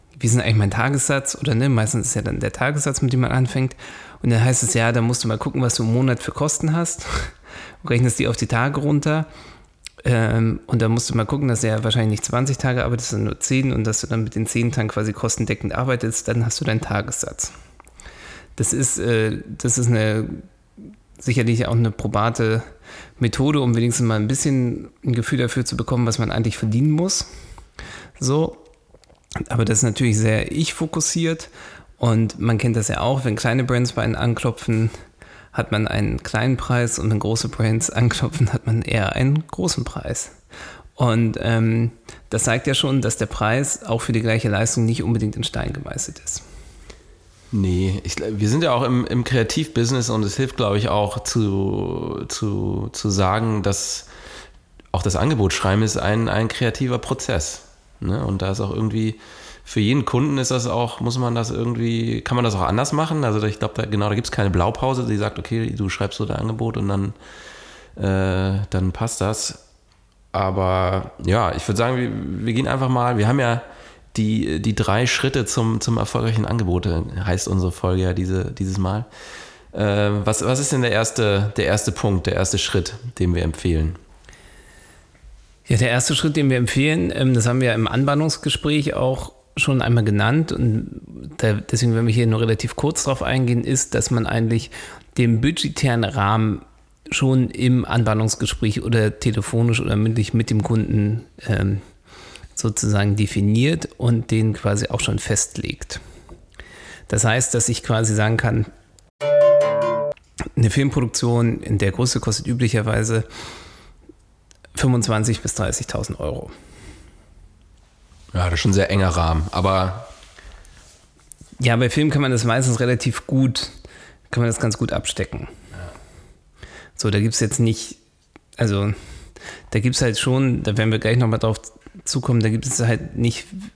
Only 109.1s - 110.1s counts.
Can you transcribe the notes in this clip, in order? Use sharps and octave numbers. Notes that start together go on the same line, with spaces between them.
D3 D4
F4
A2 C4
F4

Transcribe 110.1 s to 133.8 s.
eine Filmproduktion in der Größe kostet üblicherweise 25.000 bis 30.000 Euro. Ja, das ist schon ein sehr enger Rahmen, aber. Ja, bei Filmen kann man das meistens relativ gut, kann man das ganz gut abstecken. So, da gibt es jetzt nicht, also da gibt es halt schon, da werden wir gleich nochmal drauf zukommen, da gibt es halt nicht,